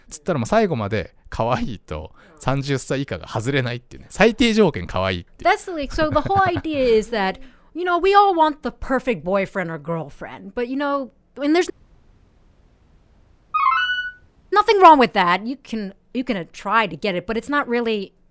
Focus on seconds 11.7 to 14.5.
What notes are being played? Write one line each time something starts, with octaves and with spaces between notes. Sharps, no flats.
D#6
C#6
C6
E6
F#6